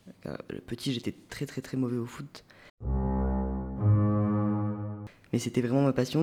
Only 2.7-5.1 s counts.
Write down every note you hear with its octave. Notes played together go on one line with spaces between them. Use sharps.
C2
G#2